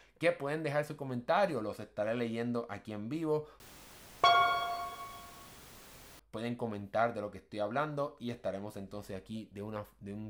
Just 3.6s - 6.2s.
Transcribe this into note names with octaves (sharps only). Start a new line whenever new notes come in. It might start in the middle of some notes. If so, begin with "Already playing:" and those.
F5 C#6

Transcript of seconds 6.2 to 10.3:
Pueden comentar de lo que estoy hablando y estaremos entonces aquí de, una, de un